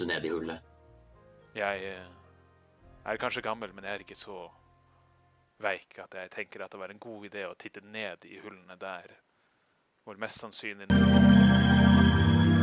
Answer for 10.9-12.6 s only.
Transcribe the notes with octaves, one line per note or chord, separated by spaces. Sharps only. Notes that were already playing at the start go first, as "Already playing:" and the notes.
Already playing: E2 C3 G3 A#3 G6
G#6
G2 E3 A#3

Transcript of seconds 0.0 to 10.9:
du ned i hullet? Jeg eh, er kanskje gammel, men jeg er ikke så veik at jeg tenker at det var en god idé å titte ned i hullene der, hvor mest sannsynlig